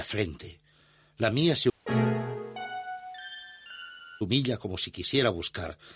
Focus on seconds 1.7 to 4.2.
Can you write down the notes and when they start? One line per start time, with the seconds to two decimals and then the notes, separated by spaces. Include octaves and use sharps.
1.86 B2 A3 G#4 A#4
2.56 F#5
3.14 G6 A6
3.66 F6 F#6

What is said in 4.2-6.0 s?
humilla como si quisiera buscar